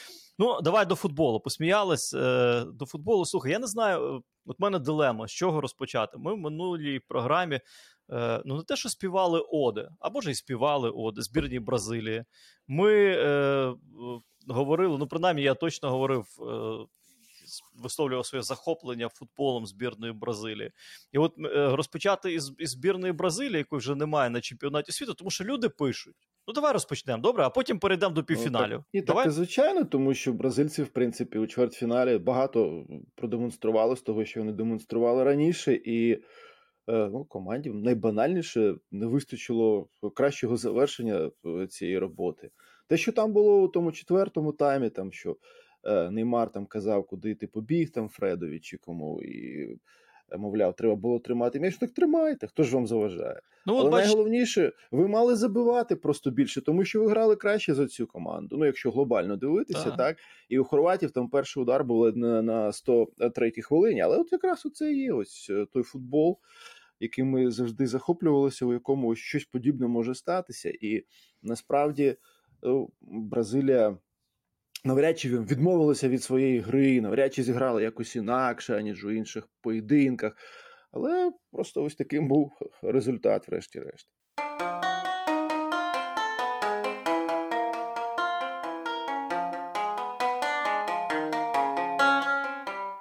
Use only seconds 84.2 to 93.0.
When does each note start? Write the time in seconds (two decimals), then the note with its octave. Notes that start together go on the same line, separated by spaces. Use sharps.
84.38 D4
84.59 F3
84.82 F#4
85.05 F#4
85.27 D#4
85.50 D#4
85.72 F4
85.94 C4
86.17 A4
86.39 B3
86.62 G#3
86.84 C4
87.06 E3
87.29 E3
87.51 A#3
87.73 A#3
87.96 A#3
88.18 F4
88.41 C4
88.63 E3
88.86 A#4
89.08 C#4
89.30 F3
89.53 F3
89.75 G#3
89.98 B3
90.20 B3
90.42 D4
90.65 G#3
90.88 F3
91.10 D#3
91.33 A#3
91.54 C#3
91.77 F3
91.99 C#4
92.22 C#4
92.44 C4
92.67 G3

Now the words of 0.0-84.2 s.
Ну, давай до футболу. Посміялись. Е, до футболу. Слухай, я не знаю. От в мене дилема, з чого розпочати. Ми в минулій програмі е, ну не те, що співали Оди, або ж і співали Оди збірні Бразилії. Ми е, говорили, ну принаймні я точно говорив. Е, Висловлював своє захоплення футболом збірної Бразилії. І от е, розпочати із, із збірної Бразилії, якої вже немає на чемпіонаті світу, тому що люди пишуть: Ну, давай розпочнемо, добре, а потім перейдемо до півфіналів. Ну, так, і давай? так, звичайно, тому що бразильці, в принципі, у чвертьфіналі багато продемонстрували з того, що вони демонстрували раніше, і е, ну, команді найбанальніше не вистачило кращого завершення цієї роботи. Те, що там було у тому четвертому таймі, там що е, Неймар там казав, куди ти побіг, там Фредові чи кому. і мовляв, треба було тримати м'яч, так тримайте, хто ж вам заважає. Ну, Але бач... найголовніше, ви мали забивати просто більше, тому що ви грали краще за цю команду. Ну, якщо глобально дивитися, так. так. І у Хорватів там перший удар був на, на 103 хвилині. Але от якраз оце є ось е, той футбол. Яким ми завжди захоплювалися, у якому щось подібне може статися, і насправді ну, Бразилія навряд чи відмовилися від своєї гри, навряд чи зіграли якось інакше, ніж у інших поєдинках. Але просто ось таким був результат, врешті-решт.